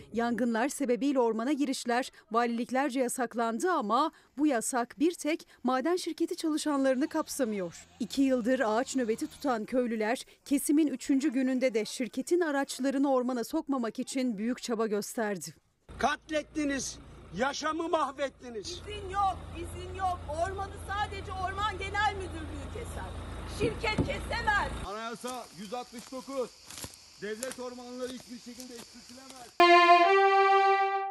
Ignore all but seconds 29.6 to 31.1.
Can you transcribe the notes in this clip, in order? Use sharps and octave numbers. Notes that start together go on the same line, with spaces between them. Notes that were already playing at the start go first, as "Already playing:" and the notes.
Already playing: F4
G4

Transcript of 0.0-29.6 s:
Yangınlar sebebiyle ormana girişler valiliklerce yasaklandı ama bu yasak bir tek maden şirketi çalışanlarını kapsamıyor. İki yıldır ağaç nöbeti tutan köylüler kesimin üçüncü gününde de şirketin araçlarını ormana sokmamak için büyük çaba gösterdi. Katlettiniz, yaşamı mahvettiniz. İzin yok, izin yok. Ormanı sadece Orman Genel Müdürlüğü keser. Şirket kesemez. Anayasa 169. Devlet ormanları hiçbir şekilde eksiltilemez.